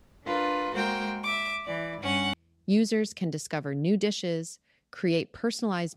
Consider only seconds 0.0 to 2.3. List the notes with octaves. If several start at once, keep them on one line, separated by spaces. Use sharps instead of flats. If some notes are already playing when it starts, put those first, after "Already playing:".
D4 F4 A#4 B4
G#3 A#3 F#4 A#4 C5 G5
E5 D6
E3 D5
G2 C#4 F#5